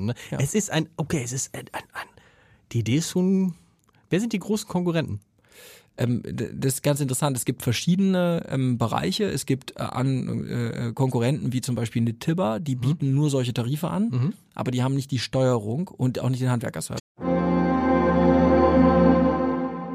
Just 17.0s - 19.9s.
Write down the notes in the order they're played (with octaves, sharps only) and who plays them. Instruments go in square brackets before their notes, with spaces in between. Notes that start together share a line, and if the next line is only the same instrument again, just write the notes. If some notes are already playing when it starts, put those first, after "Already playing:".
[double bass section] D#2 F3 C4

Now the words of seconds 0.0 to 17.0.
Ne? Ja. Es ist ein, okay, es ist ein, ein, ein, die Idee ist schon, wer sind die großen Konkurrenten? Ähm, das ist ganz interessant. Es gibt verschiedene ähm, Bereiche. Es gibt äh, an, äh, Konkurrenten wie zum Beispiel eine Tibber, die bieten nur solche Tarife an, aber die haben nicht die Steuerung und auch nicht den Handwerkerservice.